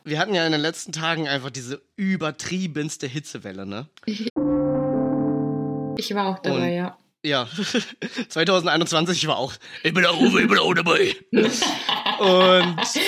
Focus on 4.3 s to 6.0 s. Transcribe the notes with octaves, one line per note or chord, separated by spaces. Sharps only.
D3 C5
C4
C4
A3
D3